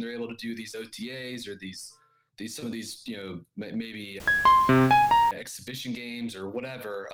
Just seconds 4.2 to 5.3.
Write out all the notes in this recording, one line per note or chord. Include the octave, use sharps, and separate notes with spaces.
G#6
C6
C3
G#5
A#5